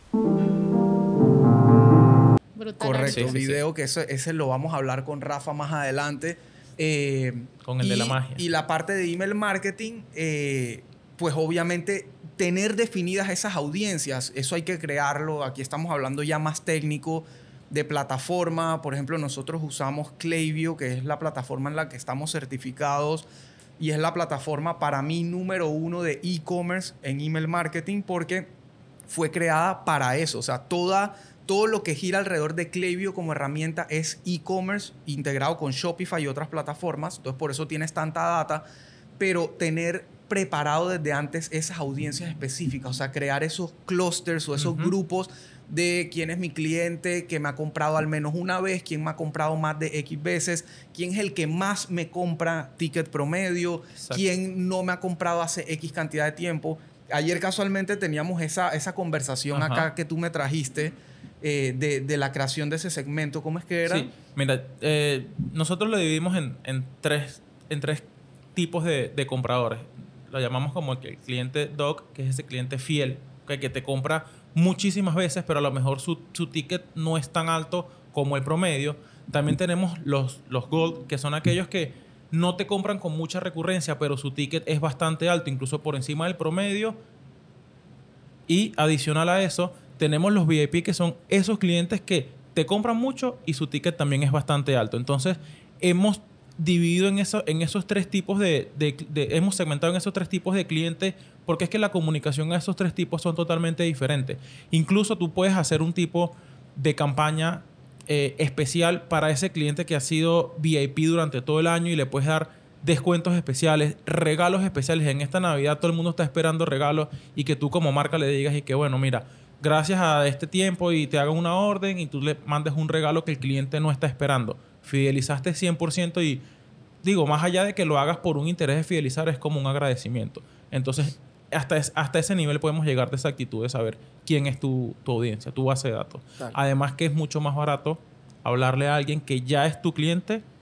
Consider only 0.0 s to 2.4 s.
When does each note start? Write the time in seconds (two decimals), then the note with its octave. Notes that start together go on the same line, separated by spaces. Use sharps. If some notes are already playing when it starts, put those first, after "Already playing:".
0.13 A3
0.24 E3 G3
0.72 G3 A#3
1.14 D3
1.19 A2 C3
1.44 A#2
1.67 A#2 D3
1.91 C3 E3